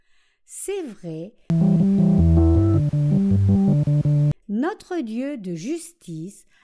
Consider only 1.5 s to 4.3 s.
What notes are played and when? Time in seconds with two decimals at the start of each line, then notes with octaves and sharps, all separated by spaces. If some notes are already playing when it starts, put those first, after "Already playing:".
Already playing: E3
1.61 G3
1.80 G3
1.98 E3
2.18 E2
2.37 E4
2.55 G2
2.74 D3
2.93 D3
3.11 G3
3.31 G2
3.49 G3
3.68 D3
3.87 D3
4.05 D3